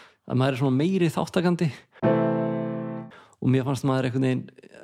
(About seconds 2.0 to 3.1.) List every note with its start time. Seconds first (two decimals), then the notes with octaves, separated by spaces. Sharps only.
2.03 C3 E3 A3 C4